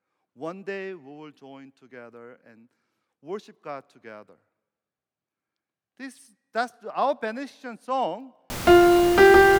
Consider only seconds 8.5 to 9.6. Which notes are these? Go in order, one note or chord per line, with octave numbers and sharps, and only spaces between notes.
F4
G4
G4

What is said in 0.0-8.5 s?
One day we will join together and worship God together. This, that's our benediction song